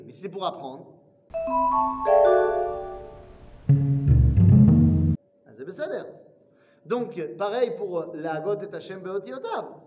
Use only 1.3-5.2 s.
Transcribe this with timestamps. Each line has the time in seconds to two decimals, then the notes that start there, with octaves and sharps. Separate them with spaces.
1.34 E5
1.47 C4 B5
1.72 A5 C#6
2.05 G#4 A4 D5 E5 F5 G5
2.25 F#4 A4 D6
3.69 C#3
4.08 C#2 A#2
4.37 G2 F3
4.48 C3 G#3
4.68 F2 D#3 A#3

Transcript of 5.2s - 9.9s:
ah, c'est. Donc, pareil pour la Got et Hashem Beotiotav.